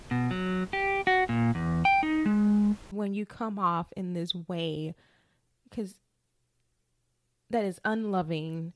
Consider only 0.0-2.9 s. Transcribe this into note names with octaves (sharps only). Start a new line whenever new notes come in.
B2
F#3
G4
F#4
A#2
E2
G5
D#4
G#3